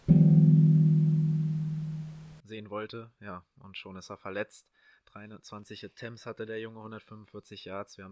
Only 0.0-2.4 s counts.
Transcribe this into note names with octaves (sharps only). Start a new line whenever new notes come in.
D#3 F3 G3 B3